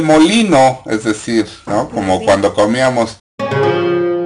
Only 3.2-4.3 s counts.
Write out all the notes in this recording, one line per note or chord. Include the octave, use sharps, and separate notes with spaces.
C#4
C#3
F3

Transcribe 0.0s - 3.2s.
molino, es decir, ¿no? Como cuando comíamos